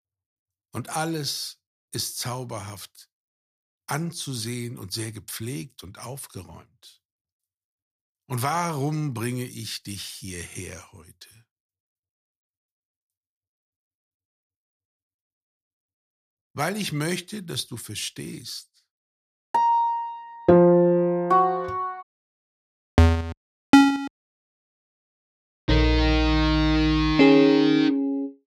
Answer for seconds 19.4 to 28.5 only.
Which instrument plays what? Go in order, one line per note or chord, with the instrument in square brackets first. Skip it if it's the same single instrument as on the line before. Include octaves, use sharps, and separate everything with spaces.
[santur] A#5
[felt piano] F3
[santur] F#4
[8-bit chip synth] E2
C#4
[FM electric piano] A#1 [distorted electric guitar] D#4 A#4
[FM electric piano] C#4 G#4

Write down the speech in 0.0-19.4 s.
und alles ist zauberhaft anzusehen und sehr gepflegt und aufgeräumt. Und warum bringe ich dich hierher heute? Weil ich möchte, dass du verstehst,